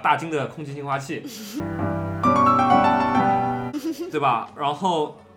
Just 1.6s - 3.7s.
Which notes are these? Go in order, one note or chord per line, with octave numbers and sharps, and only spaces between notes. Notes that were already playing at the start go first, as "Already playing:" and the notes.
Already playing: G2 E3 G3
G2 E3 G3
B2 G3 C#4 D6
C#6
E6
G5
B2 G3 C#4 F#5
A5
A5
B2 G3 B3 G5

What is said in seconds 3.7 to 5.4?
对吧？然后